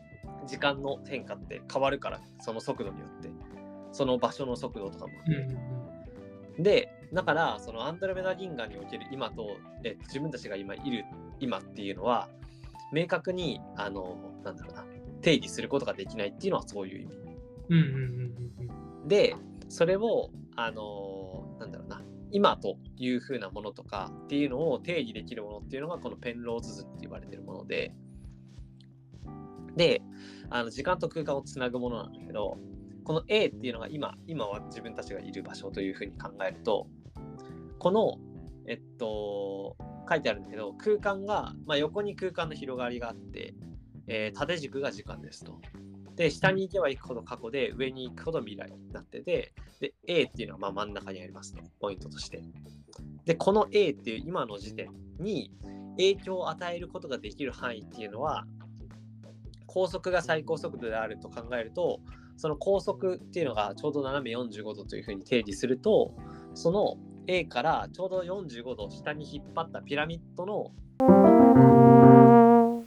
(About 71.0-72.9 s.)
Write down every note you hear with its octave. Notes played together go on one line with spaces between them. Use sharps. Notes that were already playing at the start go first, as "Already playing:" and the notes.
Already playing: C4
G3
A#3 E4
C4
C3 A#3
C3
C3
C3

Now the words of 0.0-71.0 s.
時間の変化って変わるからその速度によって。その場所の速度とかも、でだからそのアンドロメダ銀河における今と、え自分たちが今いる今っていうのは明確にあのなんだろうな定義することができないっていうのはそういう意味。うんうんうんうんうん。でそれをあのなんだろうな今というふうなものとかっていうのを定義できるものっていうのがこのペンローズ図って言われてるものでであの時間と空間をつなぐものなんだけど この A っていうのが今今は自分たちがいる場所というふうに考えると このえっと書いてあるんだけど空間が、まあ、横に空間の広がりがあって、えー縦軸が時間ですと。で下に行けば行くほど過去で上に行くほど未来になっててで A っていうのはま真ん中にありますとポイントとして。でこの A っていう今の時点 に影響を与えることができる範囲っていうのは高速が最高速度であると考えると その高速っていうのがちょうど斜め45度というふうに定義すると その A からちょうど45度下に引っ張ったピラミッドの